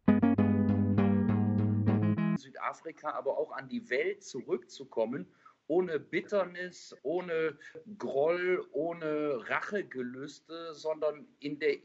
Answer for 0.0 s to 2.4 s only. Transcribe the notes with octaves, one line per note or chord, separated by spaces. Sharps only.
G2 G#3 B3
A#3 C#4
G2 G#3 B3
G2
G2 G3 A#3
G#2
G#2
G#2 G3 A#3
E3 G#3
E3 G#3